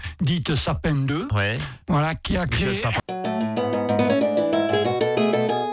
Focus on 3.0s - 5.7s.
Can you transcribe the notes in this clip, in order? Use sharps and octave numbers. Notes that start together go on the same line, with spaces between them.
F#3
A2 A3
A2
G#2 B3
G#2
G#2
B3
A3 C#4
G#2 D4
E3
G#2 E4
G#2 G#4
B2 F#4
B2 A4
A3 G#4
B2 A4
B2 G#4